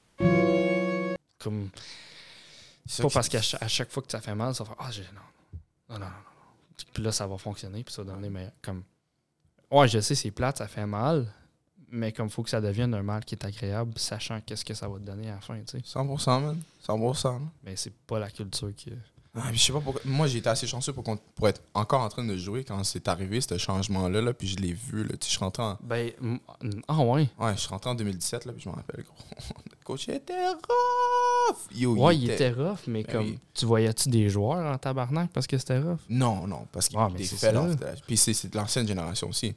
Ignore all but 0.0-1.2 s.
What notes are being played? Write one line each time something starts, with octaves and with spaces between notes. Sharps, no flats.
E3 F#3 F4 C#5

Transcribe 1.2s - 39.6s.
comme. C'est pas parce qu'à chaque, à chaque fois que ça fait mal, ça va faire Ah, j'ai. Non, non, non. Puis là, ça va fonctionner, puis ça va devenir meilleur. Comme. Ouais, je sais, c'est plate, ça fait mal, mais comme faut que ça devienne un mal qui est agréable, sachant qu'est-ce que ça va te donner à la fin, tu sais. 100%, man. 100%. man. Mais c'est pas la culture qui. Ah, je sais pas pourquoi. Moi, j'ai été assez chanceux pour, pour être encore en train de jouer quand c'est arrivé, ce changement-là. Là, puis je l'ai vu. Là. Je suis rentré en. Ben. Ah, ouais. Ouais, je suis rentré en 2017, là, puis je me rappelle, gros. Notre coach était rough! Yo, Ouais, il était rough, mais Ben comme. oui. Tu voyais-tu des joueurs en tabarnak parce que c'était rough? Non, non, parce qu'il Ah, off. de- Puis c'est c'est de l'ancienne génération aussi.